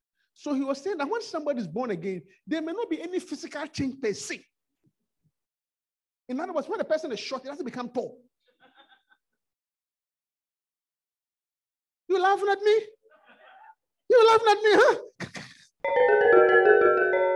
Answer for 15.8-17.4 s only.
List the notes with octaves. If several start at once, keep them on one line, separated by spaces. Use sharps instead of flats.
C#5
B4
G#4
A#4
F#4
A#4
G#4
F#4
G#4
C#5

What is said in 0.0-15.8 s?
So he was saying that when somebody is born again, there may not be any physical change per se. In other words, when a person is short, he doesn't become tall. You laughing at me? You laughing at me, huh?